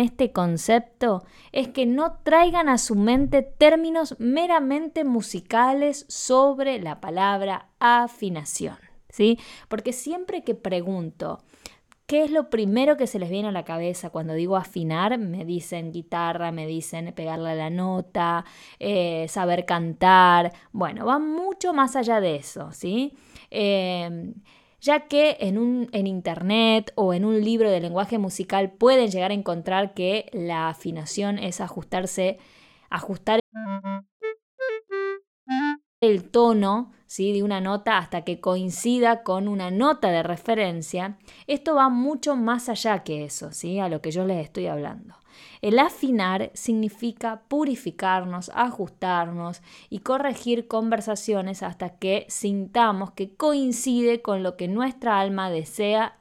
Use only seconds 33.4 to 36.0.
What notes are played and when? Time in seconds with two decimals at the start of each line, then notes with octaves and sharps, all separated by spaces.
33.55 A3
33.66 G3
33.84 G3
34.23 A4
34.61 C5
34.69 A4
34.92 G4
35.50 C4
35.61 D4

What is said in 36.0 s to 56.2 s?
el tono ¿sí? de una nota hasta que coincida con una nota de referencia, esto va mucho más allá que eso, ¿sí? a lo que yo les estoy hablando. El afinar significa purificarnos, ajustarnos y corregir conversaciones hasta que sintamos que coincide con lo que nuestra alma desea